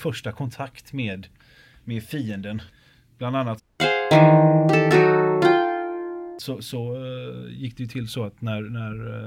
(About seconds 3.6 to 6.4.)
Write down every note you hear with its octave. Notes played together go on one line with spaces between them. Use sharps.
G#4 C5 F5 F#5
D#3 E3 D4
G4 A4
F#3 D#4 F#4 A4
F4 G5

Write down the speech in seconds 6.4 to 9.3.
så, så eh, gick det ju till så att när, när